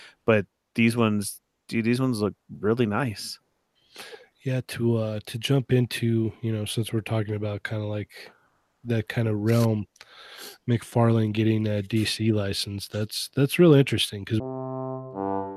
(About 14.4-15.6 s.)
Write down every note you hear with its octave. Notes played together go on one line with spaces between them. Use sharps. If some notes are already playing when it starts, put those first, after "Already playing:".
Already playing: C3
G2